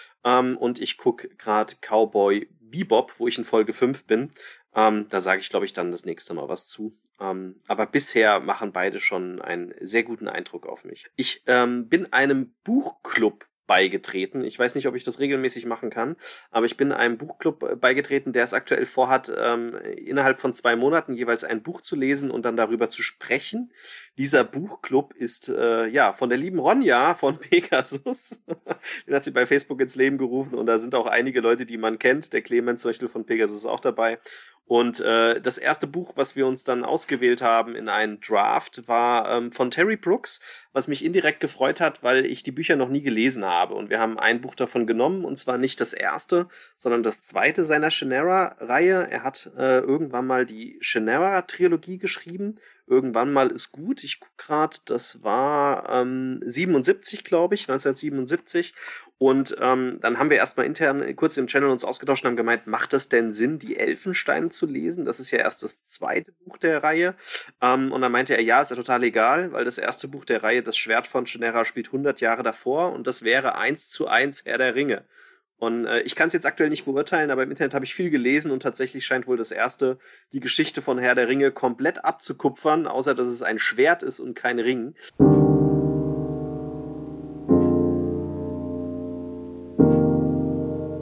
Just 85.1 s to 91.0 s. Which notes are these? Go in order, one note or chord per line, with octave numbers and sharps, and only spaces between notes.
D2 C3 D#3 G3 D4
F2 D3 G#3 C4 F4
F2 C3 D#3 A#3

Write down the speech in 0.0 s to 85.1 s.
Ähm, und ich gucke gerade Cowboy Bebop, wo ich in Folge 5 bin. Ähm, da sage ich, glaube ich, dann das nächste Mal was zu. Ähm, aber bisher machen beide schon einen sehr guten Eindruck auf mich. Ich ähm, bin einem Buchclub beigetreten. Ich weiß nicht, ob ich das regelmäßig machen kann, aber ich bin einem Buchclub äh, beigetreten, der es aktuell vorhat, ähm, innerhalb von zwei Monaten jeweils ein Buch zu lesen und dann darüber zu sprechen. Dieser Buchclub ist äh, ja von der lieben Ronja von Pegasus. Den hat sie bei Facebook ins Leben gerufen und da sind auch einige Leute, die man kennt. Der Clemens zum Beispiel von Pegasus ist auch dabei. Und äh, das erste Buch, was wir uns dann ausgewählt haben in einen Draft, war ähm, von Terry Brooks, was mich indirekt gefreut hat, weil ich die Bücher noch nie gelesen habe. Und wir haben ein Buch davon genommen, und zwar nicht das erste, sondern das zweite seiner Shannara-Reihe. Er hat äh, irgendwann mal die Shannara-Trilogie geschrieben irgendwann mal ist gut. Ich guck gerade, das war ähm, 77, glaube ich, 1977. Und ähm, dann haben wir erstmal intern kurz im Channel uns ausgetauscht und haben gemeint, macht das denn Sinn, die Elfensteine zu lesen? Das ist ja erst das zweite Buch der Reihe. Ähm, und dann meinte er, ja, ist ja total egal, weil das erste Buch der Reihe, das Schwert von Shannara, spielt 100 Jahre davor und das wäre eins zu eins Herr der Ringe. Und äh, ich kann es jetzt aktuell nicht beurteilen, aber im Internet habe ich viel gelesen und tatsächlich scheint wohl das erste die Geschichte von Herr der Ringe komplett abzukupfern, außer dass es ein Schwert ist und kein Ring.